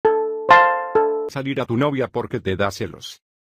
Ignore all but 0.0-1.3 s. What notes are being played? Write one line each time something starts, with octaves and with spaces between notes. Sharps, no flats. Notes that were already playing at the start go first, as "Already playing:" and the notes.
A4
C5 F5 A5 C6
A4